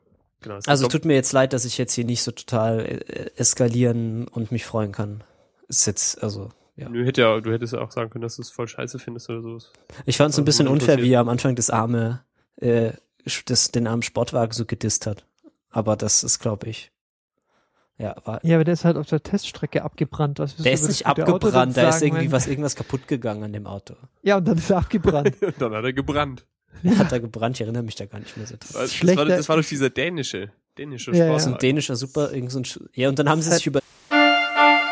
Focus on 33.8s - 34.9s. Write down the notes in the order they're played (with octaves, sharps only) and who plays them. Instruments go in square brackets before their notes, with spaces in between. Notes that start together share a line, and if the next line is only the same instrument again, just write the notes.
[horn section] D4 [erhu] F5
[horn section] D4 [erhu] F5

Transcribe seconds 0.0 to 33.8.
Genau, es also ist tut mir jetzt leid, dass ich jetzt hier nicht so total äh, eskalieren und mich freuen kann. Ist jetzt, also, ja. Nö, hätte ja, du hättest ja auch sagen können, dass du es voll scheiße findest oder so. Ich fand es ein bisschen unfair, wie er am Anfang das arme, äh, das, den armen Sportwagen so gedisst hat. Aber das ist, glaube ich, ja, war, Ja, aber der ist halt auf der Teststrecke abgebrannt. Was Der ist über nicht das abgebrannt, da ist irgendwie was, irgendwas kaputt gegangen an dem Auto. Ja, und dann ist er abgebrannt. dann hat er gebrannt. Hat er gebrannt, ich erinnere mich da gar nicht mehr so. Das, drauf. das, schlechter- war, das war doch dieser dänische, dänische Ja, ja. So ein dänischer Super, irgend so ein, Sch- ja, und dann haben sie sich über